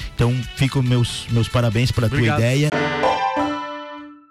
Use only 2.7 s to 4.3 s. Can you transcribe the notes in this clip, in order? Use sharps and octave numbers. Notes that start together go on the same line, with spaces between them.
E2 D3 D4
C5 G5 A5 B5
D4 B5 E6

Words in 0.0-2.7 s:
Então, ficam meus meus parabéns pela tua Obrigado, ideia.